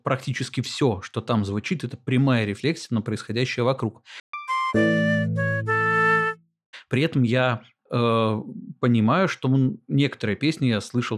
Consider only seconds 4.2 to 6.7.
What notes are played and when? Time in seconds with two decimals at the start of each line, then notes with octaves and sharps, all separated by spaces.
4.33 D6
4.48 C6
4.74 A2 E3 D5
5.36 C#5
5.66 A4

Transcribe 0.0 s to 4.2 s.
практически все, что там звучит, это прямая рефлексия на происходящее вокруг.